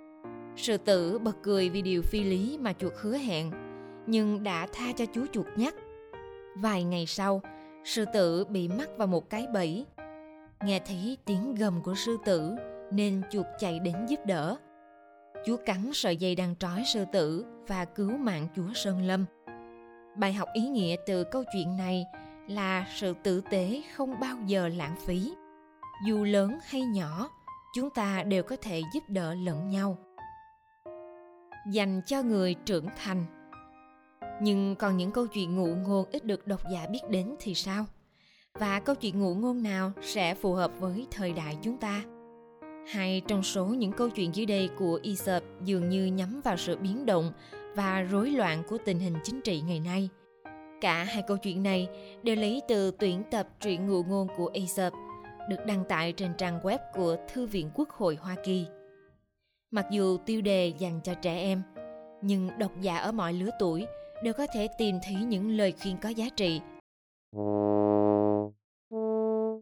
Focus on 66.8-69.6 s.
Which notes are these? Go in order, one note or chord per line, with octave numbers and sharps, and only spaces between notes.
G#2
A3